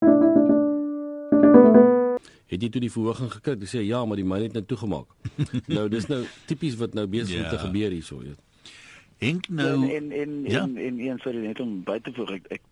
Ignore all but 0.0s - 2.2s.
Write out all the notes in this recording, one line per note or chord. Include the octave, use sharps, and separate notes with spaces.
E4
D4
E4
D4
D4
D4
D4
B3
A3
B3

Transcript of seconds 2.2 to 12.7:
het jy toe die verhoging gekry hy sê ja maar die myn het nou toegemaak nou dis nou tipies wat nou besig yeah. om te ja. gebeur hierso weet Ink nou in in in ja? in in in sorry net om by te voeg ek ek